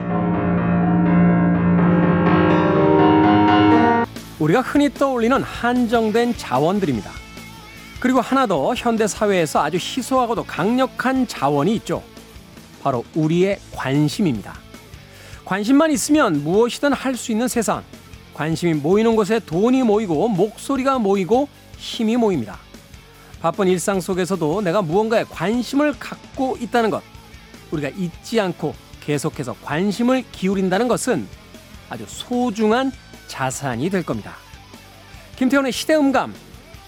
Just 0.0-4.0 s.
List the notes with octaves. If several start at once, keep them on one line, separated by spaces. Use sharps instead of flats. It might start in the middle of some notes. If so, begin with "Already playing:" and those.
Already playing: A#1
G#2
A#1
A#1
G#2
A#1
A#1
A#1
G#1
G#1
G#1
G3
D#3
G#2
G#2
G#2
A#3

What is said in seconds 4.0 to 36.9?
우리가 흔히 떠올리는 한정된 자원들입니다. 그리고 하나 더 현대 사회에서 아주 희소하고도 강력한 자원이 있죠. 바로 우리의 관심입니다. 관심만 있으면 무엇이든 할 수 있는 세상. 관심이 모이는 곳에 돈이 모이고 목소리가 모이고 힘이 모입니다. 바쁜 일상 속에서도 내가 무언가에 관심을 갖고 있다는 것. 우리가 잊지 않고 계속해서 관심을 기울인다는 것은 아주 소중한 자산이 될 겁니다. 김태훈의 시대음감